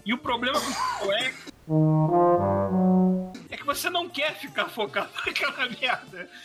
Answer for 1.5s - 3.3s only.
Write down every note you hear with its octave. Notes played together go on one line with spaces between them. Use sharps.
D#3
F3
G2
F#3